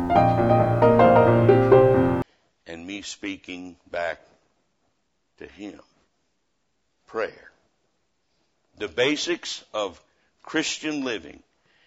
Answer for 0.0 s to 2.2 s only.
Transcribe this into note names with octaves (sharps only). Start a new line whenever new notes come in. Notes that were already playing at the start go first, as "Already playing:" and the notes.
Already playing: F2
F5
A#1 D#5 G5
A#2
D#5 G5
A#1
A#3 A#4 D#5
A#1 C5 F5
A#4 D#5
A#2
C4 G4
C3 G4 C5
F2